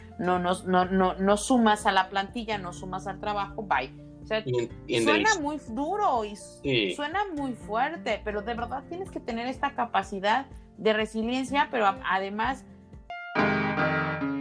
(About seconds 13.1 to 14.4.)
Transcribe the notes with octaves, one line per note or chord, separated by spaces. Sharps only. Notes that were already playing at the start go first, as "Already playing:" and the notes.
Already playing: F5
F2 C3 D#3 G#3
F1 F2 D#3
C#3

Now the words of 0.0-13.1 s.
no, no, no, no, sumas a la plantilla, no sumas al trabajo, bye. Sea, suena muy duro y suena muy fuerte, pero de verdad tienes que tener esta capacidad de resiliencia, pero además